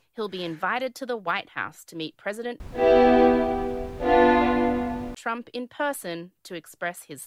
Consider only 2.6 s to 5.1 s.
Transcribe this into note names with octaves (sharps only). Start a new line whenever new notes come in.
B3 E4 G4
B3 D4 F4